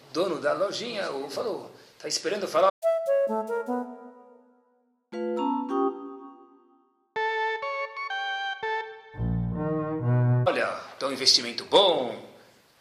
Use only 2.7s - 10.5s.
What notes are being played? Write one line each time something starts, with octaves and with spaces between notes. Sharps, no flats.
E5
C#5
A3
A#4
B3
A3 F4 B4 F5
B3 C#4 A5 A#5 E6
C#4 F4 G4 G5 C#6 D#6
A4
C#5
C#6
G5
A4
A#1
D#3
B2